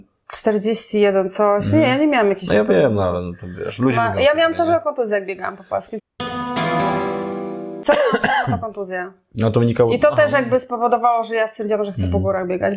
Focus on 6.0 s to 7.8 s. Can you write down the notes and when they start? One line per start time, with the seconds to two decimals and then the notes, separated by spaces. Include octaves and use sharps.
6.20 B3
6.56 E3 B3 E4 F4
6.80 G3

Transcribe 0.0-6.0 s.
41 coś. Nie, ja nie miałam jakichś... No ja super- wiem, no ale no to wiesz, luźno. Ma, ja miałam ciągle kontuzję, jak biegałam po płaskim.